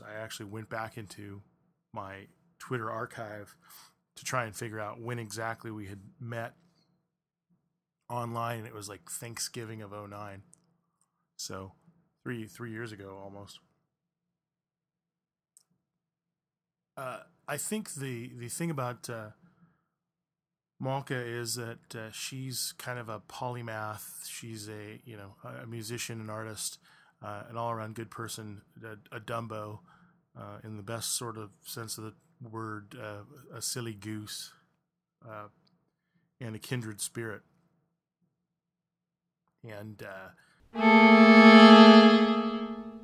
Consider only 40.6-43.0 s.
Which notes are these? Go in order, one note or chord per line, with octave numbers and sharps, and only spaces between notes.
A3 A#3 G#4 A4